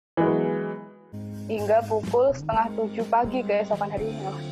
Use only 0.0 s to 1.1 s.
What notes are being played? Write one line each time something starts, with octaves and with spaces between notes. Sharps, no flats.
E3 F#3 G#3 B3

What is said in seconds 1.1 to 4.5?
hingga pukul setengah tujuh pagi keesokan harinya.